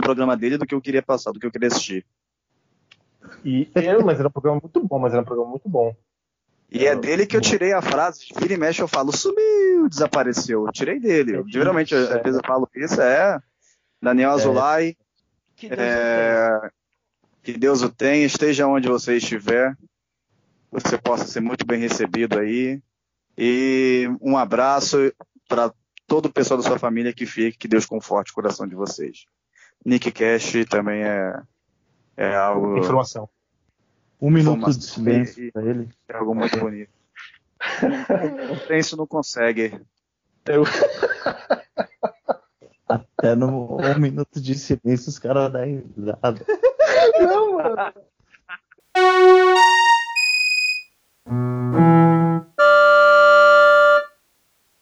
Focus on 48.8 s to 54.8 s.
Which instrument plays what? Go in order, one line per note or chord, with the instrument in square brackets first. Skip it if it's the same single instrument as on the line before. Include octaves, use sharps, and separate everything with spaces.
[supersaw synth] F#4
A#5
D#7
[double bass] B2
E3
[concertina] D5 F6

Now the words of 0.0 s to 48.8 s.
o programa dele do que eu queria passar, do que eu queria assistir. E eu, mas era um programa muito bom, mas era um programa muito bom. E é dele que eu tirei a frase, vira e mexe eu falo, sumiu, desapareceu. Eu tirei dele. Eu, geralmente, às vezes eu falo isso, é. Daniel Azulay, Que Deus o tenha. é, que Deus o tenha, esteja onde você estiver, você possa ser muito bem recebido aí. E um abraço para todo o pessoal da sua família que fique, que Deus conforte o coração de vocês. Nick Cash também é, é algo, Informação. Um minuto de silêncio e- pra ele. é algo muito bonito. O Tenso não consegue. Eu, Até no um minuto de silêncio os caras dão risada. Não, mano.